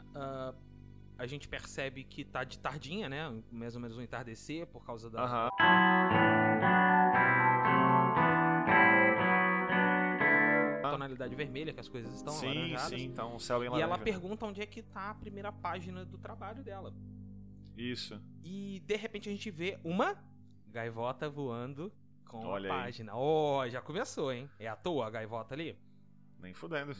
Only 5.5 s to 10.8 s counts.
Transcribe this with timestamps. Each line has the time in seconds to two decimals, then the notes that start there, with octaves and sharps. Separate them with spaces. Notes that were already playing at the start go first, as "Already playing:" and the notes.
Already playing: G5 B5
5.60 F#3 B3 E4 A5 C6
6.11 A2 E3 B3 D4
6.62 F#3 B3 D4 G5 B5
6.76 B5
6.88 F#5 A5
7.13 B2 G3 C4 E4 G5 B5
7.40 A5 C6
7.65 C3 F#3 A3 C6
7.77 D6
7.89 A5 C6
8.17 E3 B3 D4
8.67 A2 G3 C4 E4 F#5 A5
8.93 C5
9.18 F#3 B3 E4 B4
9.69 F#3 B3 D4
10.20 D3 A3 E4 B4
10.47 B4 D5